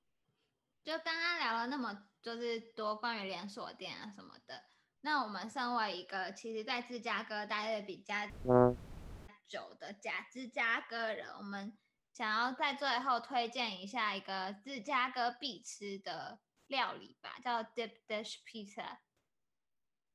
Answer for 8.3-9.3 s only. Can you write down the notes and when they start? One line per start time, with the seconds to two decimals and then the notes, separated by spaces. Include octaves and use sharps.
8.47 B2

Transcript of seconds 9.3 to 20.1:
久的假芝加哥人，我们 想要在最后推荐一下一个芝加哥必吃的料理吧，叫 Deep Dish Pizza。